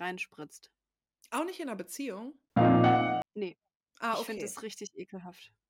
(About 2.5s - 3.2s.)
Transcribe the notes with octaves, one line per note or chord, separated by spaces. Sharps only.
A#2 F3 C4 D#4 F5
F#5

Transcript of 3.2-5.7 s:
Nee. Ah, Ich finde okay. das richtig ekelhaft.